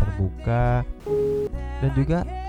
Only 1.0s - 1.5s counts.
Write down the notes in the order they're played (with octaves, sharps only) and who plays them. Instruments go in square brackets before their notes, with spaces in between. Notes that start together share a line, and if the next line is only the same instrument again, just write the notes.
[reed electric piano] F2 D#3 A#3 C#4 G#4